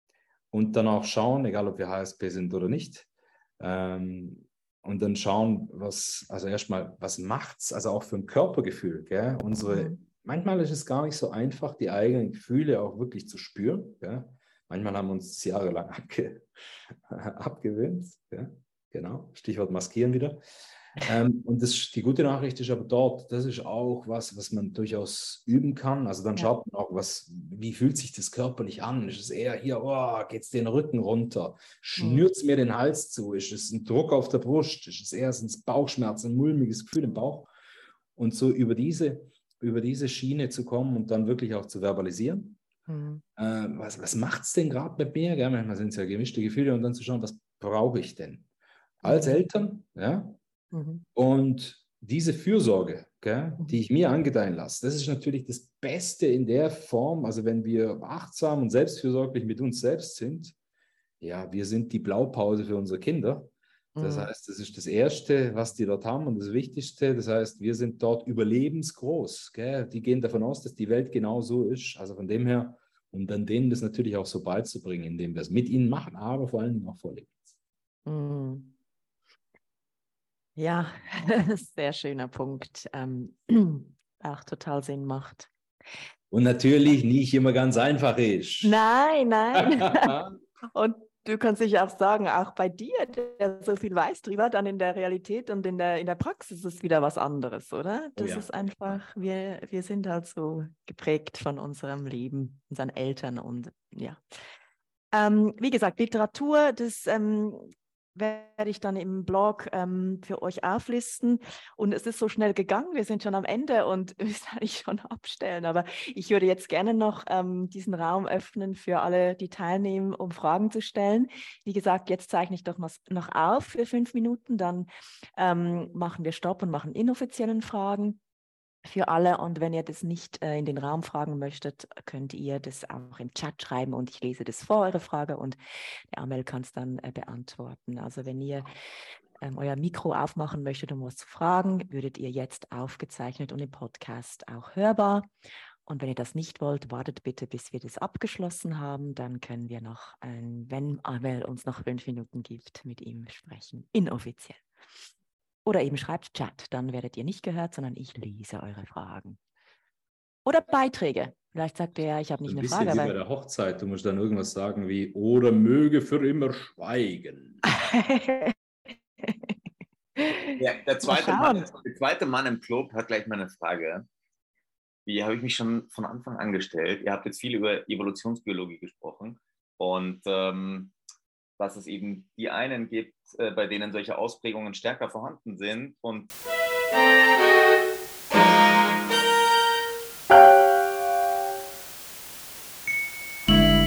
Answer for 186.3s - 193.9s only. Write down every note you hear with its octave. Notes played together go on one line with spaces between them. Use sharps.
B4 E5
C4 A4 D5 G5 A#5
F#4 G#4 A4 D#5 G5
F3 G#3 A#3 D#4
A#4 A#5 G6
G4 C#5 F5 G5 F#6
C#7
G1 G2 D3 G#3 E4 F#7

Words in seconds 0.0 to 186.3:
und dann auch schauen, egal ob wir HSP sind oder nicht, ähm, und dann schauen, was, also erstmal, was macht's, also auch für ein Körpergefühl, gell? Unsere, mhm. manchmal ist es gar nicht so einfach, die eigenen Gefühle auch wirklich zu spüren, gell? Manchmal haben wir uns jahrelang abge abgewöhnt. Ja, genau. Stichwort maskieren wieder. Ähm, und das, die gute Nachricht ist aber dort, das ist auch was, was man durchaus üben kann. Also dann ja. schaut man auch, was, wie fühlt sich das körperlich an? Ist es eher hier, oh, geht's den Rücken runter? Schnürt's mhm. mir den Hals zu? Ist es ein Druck auf der Brust? Ist es eher ein Bauchschmerz, ein mulmiges Gefühl im Bauch? Und so über diese, über diese Schiene zu kommen und dann wirklich auch zu verbalisieren. Mhm. Äh, was was macht es denn gerade mit mir? Gell? Manchmal sind es ja gemischte Gefühle und dann zu schauen, was brauche ich denn? Als mhm. Eltern, ja. Mhm. Und diese Fürsorge, gell, mhm. die ich mir angedeihen lasse, das ist natürlich das Beste in der Form. Also wenn wir achtsam und selbstfürsorglich mit uns selbst sind, ja, wir sind die Blaupause für unsere Kinder. Das mhm. heißt, das ist das Erste, was die dort haben und das Wichtigste. Das heißt, wir sind dort überlebensgroß. Gell? Die gehen davon aus, dass die Welt genau so ist. Also von dem her, um dann denen das natürlich auch so beizubringen, indem wir es mit ihnen machen, aber vor allen Dingen auch vorleben. Mhm. Ja, sehr schöner Punkt. Ähm, auch total Sinn macht. Und natürlich nicht immer ganz einfach ist. Nein, nein. und du kannst dich auch sagen, auch bei dir, der so viel weiß drüber, dann in der Realität und in der, in der Praxis ist wieder was anderes, oder? Das oh ja. ist einfach, wir, wir sind halt so geprägt von unserem Leben, unseren Eltern und ja. Ähm, wie gesagt, Literatur, das ähm, werde ich dann im Blog ähm, für euch auflisten. Und es ist so schnell gegangen, wir sind schon am Ende und müssen eigentlich schon abstellen. Aber ich würde jetzt gerne noch ähm, diesen Raum öffnen für alle, die teilnehmen, um Fragen zu stellen. Wie gesagt, jetzt zeichne ich doch noch auf für fünf Minuten, dann ähm, machen wir Stopp und machen inoffiziellen Fragen für alle. Und wenn ihr das nicht äh, in den Raum fragen möchtet, könnt ihr das auch im Chat schreiben und ich lese das vor, eure Frage, und der Amel kann es dann äh, beantworten. Also wenn ihr ähm, euer Mikro aufmachen möchtet, um was zu fragen, würdet ihr jetzt aufgezeichnet und im Podcast auch hörbar. Und wenn ihr das nicht wollt, wartet bitte, bis wir das abgeschlossen haben. Dann können wir noch, wenn Amel uns noch fünf Minuten gibt, mit ihm sprechen, inoffiziell. Oder eben schreibt Chat, dann werdet ihr nicht gehört, sondern ich lese eure Fragen. Oder Beiträge. Vielleicht sagt er, ja, ich habe nicht eine Frage. Wie bei der Hochzeit, du musst dann irgendwas sagen wie, oder möge für immer schweigen. ja, der, zweite Mann, der zweite Mann im Club hat gleich mal eine Frage. Die habe ich mich schon von Anfang an gestellt. Ihr habt jetzt viel über Evolutionsbiologie gesprochen. Und ähm, dass es eben die einen gibt, äh, bei denen solche Ausprägungen stärker vorhanden sind und